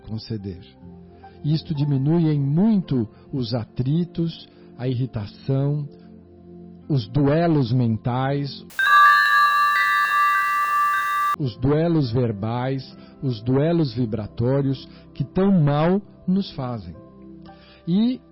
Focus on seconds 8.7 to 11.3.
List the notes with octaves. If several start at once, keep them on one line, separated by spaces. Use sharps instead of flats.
G6
D6 G#6
G#6
A6
G6
G#6
D6
G6 B6
D6
G6
D6
G6